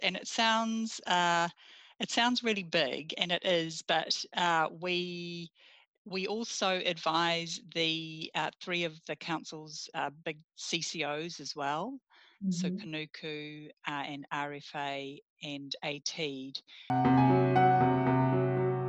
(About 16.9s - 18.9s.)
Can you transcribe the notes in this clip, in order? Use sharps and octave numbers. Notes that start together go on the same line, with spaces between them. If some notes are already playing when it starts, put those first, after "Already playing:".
Already playing: C3 F#5
C3
G#5
F#3
F#3 F#5
C3
C3
F#3
F#3